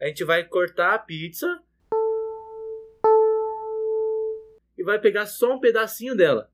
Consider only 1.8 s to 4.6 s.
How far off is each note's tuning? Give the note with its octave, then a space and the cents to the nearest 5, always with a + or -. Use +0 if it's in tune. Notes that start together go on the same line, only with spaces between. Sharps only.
A4 +10
A4 -5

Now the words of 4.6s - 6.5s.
e vai pegar só um pedacinho dela.